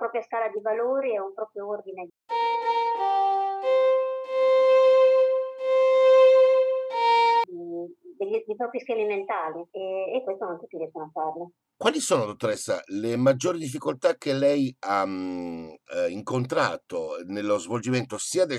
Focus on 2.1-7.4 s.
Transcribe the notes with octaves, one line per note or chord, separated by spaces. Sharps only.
A#4
A#4
G4
C5
C5
C5
A#4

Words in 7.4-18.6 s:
di, degli, di propri schemi mentali e, e questo non tutti riescono a farlo. Quali sono, dottoressa, le maggiori difficoltà che lei ha mh, eh, incontrato nello svolgimento sia del